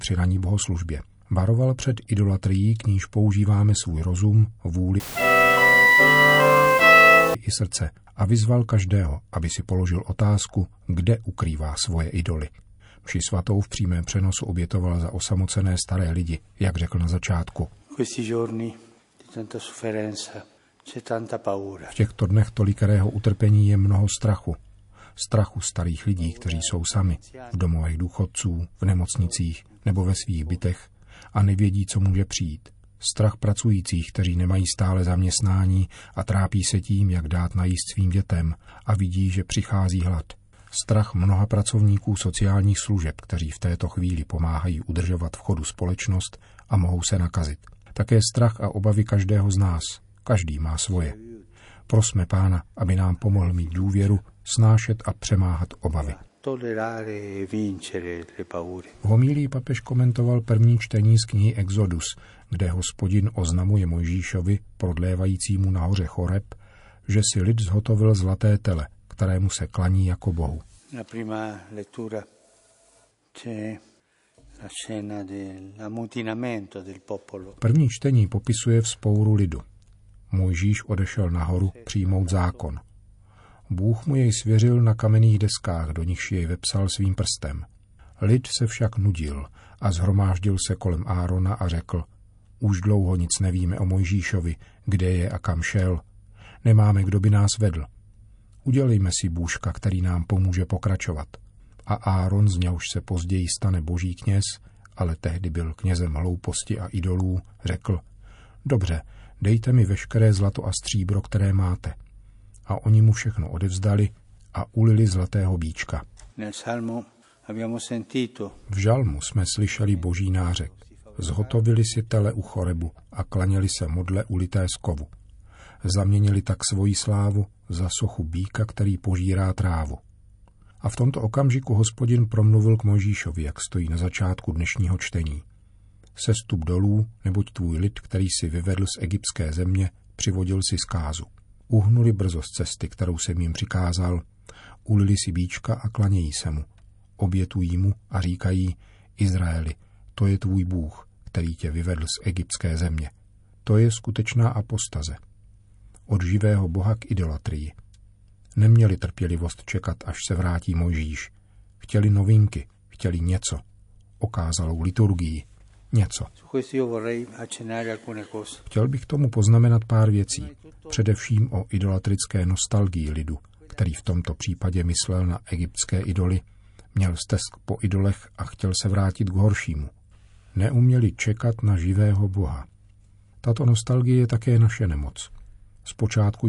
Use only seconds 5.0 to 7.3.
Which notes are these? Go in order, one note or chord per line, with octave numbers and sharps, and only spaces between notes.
C3 G3 B3 E5
B5
D3 G3 C4
C5
E3 A3 C4 E5